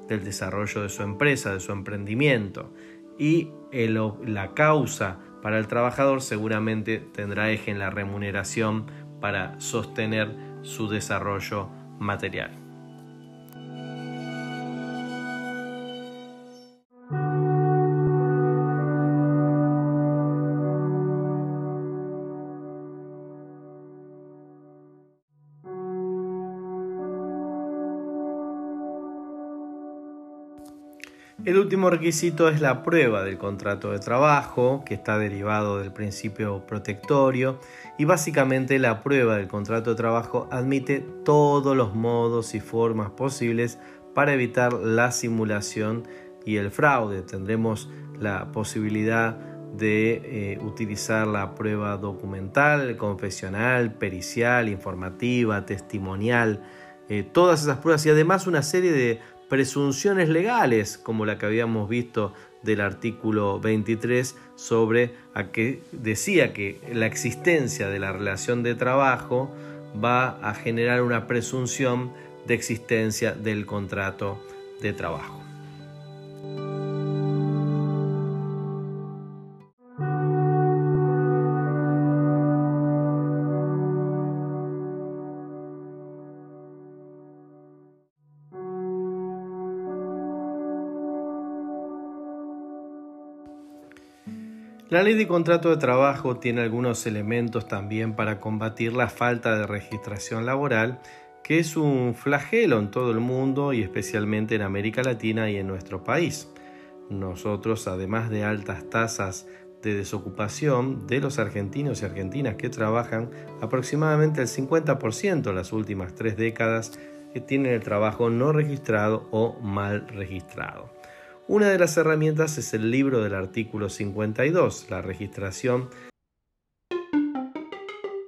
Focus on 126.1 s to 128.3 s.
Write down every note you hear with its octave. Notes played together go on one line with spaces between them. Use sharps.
F4
D4
C4
D#4
G4
G#4
G4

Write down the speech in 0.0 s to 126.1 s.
del desarrollo de su empresa, de su emprendimiento. Y la causa para el trabajador seguramente tendrá eje en la remuneración para sostener su desarrollo material. El último requisito es la prueba del contrato de trabajo, que está derivado del principio protectorio, y básicamente la prueba del contrato de trabajo admite todos los modos y formas posibles para evitar la simulación y el fraude. Tendremos la posibilidad de eh, utilizar la prueba documental, confesional, pericial, informativa, testimonial, eh, todas esas pruebas y además una serie de presunciones legales, como la que habíamos visto del artículo 23, sobre a que decía que la existencia de la relación de trabajo va a generar una presunción de existencia del contrato de trabajo. La ley de contrato de trabajo tiene algunos elementos también para combatir la falta de registración laboral, que es un flagelo en todo el mundo y especialmente en América Latina y en nuestro país. Nosotros, además de altas tasas de desocupación de los argentinos y argentinas que trabajan, aproximadamente el 50% en las últimas tres décadas que tienen el trabajo no registrado o mal registrado. Una de las herramientas es el libro del artículo 52, la registración